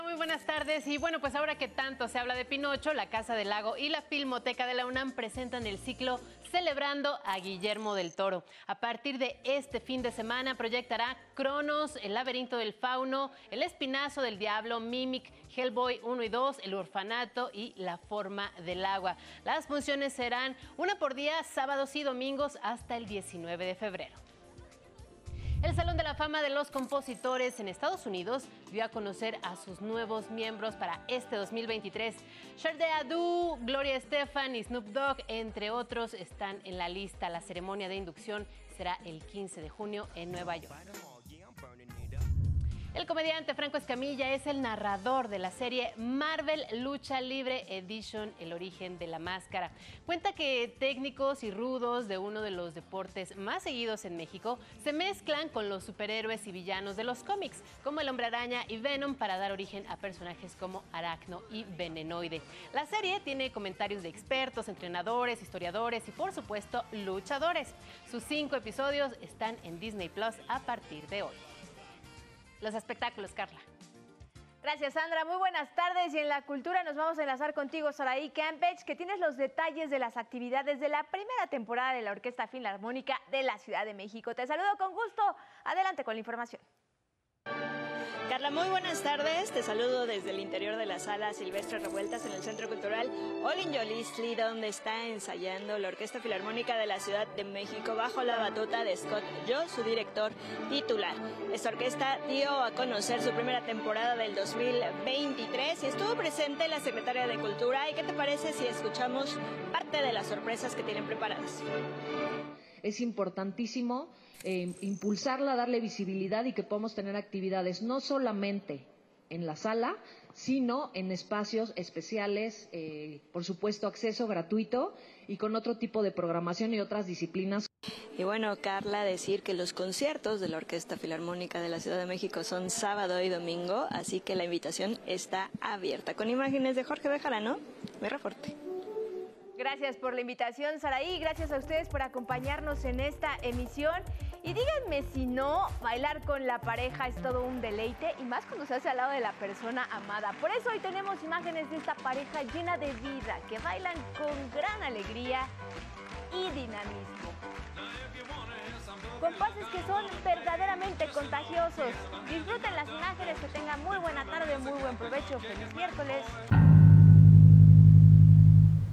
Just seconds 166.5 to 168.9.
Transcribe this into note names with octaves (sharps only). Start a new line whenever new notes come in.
G#1 F#2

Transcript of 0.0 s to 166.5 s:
Muy buenas tardes. Y bueno, pues ahora que tanto se habla de Pinocho, la Casa del Lago y la Filmoteca de la UNAM presentan el ciclo Celebrando a Guillermo del Toro. A partir de este fin de semana proyectará Cronos, El laberinto del fauno, El espinazo del diablo, Mimic, Hellboy 1 y 2, El orfanato y La forma del agua. Las funciones serán una por día, sábados y domingos hasta el 19 de febrero. El Salón de la Fama de los Compositores en Estados Unidos dio a conocer a sus nuevos miembros para este 2023. Sade Adu, Gloria Estefan y Snoop Dogg, entre otros, están en la lista. La ceremonia de inducción será el 15 de junio en Nueva York. El comediante Franco Escamilla es el narrador de la serie Marvel Lucha Libre Edition, El origen de la máscara. Cuenta que técnicos y rudos de uno de los deportes más seguidos en México se mezclan con los superhéroes y villanos de los cómics, como el Hombre Araña y Venom, para dar origen a personajes como Aracno y Venenoide. La serie tiene comentarios de expertos, entrenadores, historiadores y por supuesto luchadores. Sus cinco episodios están en Disney Plus a partir de hoy los espectáculos, Carla. Gracias, Sandra. Muy buenas tardes. Y en la cultura nos vamos a enlazar contigo, Saraí Campech, que tienes los detalles de las actividades de la primera temporada de la Orquesta Filarmónica de la Ciudad de México. Te saludo con gusto. Adelante con la información. Carla, muy buenas tardes. Te saludo desde el interior de la sala Silvestre Revueltas en el Centro Cultural Olin Yolisli, donde está ensayando la Orquesta Filarmónica de la Ciudad de México bajo la batuta de Scott Yo, su director titular. Esta orquesta dio a conocer su primera temporada del 2023 y estuvo presente la secretaria de Cultura. ¿Y qué te parece si escuchamos parte de las sorpresas que tienen preparadas? Es importantísimo eh, impulsarla, darle visibilidad y que podamos tener actividades no solamente en la sala, sino en espacios especiales, eh, por supuesto, acceso gratuito y con otro tipo de programación y otras disciplinas. Y bueno, Carla, decir que los conciertos de la Orquesta Filarmónica de la Ciudad de México son sábado y domingo, así que la invitación está abierta. Con imágenes de Jorge Bejarano, me reporte. Gracias por la invitación, Saraí. Gracias a ustedes por acompañarnos en esta emisión. Y díganme si no, bailar con la pareja es todo un deleite y más cuando se hace al lado de la persona amada. Por eso hoy tenemos imágenes de esta pareja llena de vida, que bailan con gran alegría y dinamismo. Compases que son verdaderamente contagiosos. Disfruten las imágenes, que tengan muy buena tarde, muy buen provecho, feliz miércoles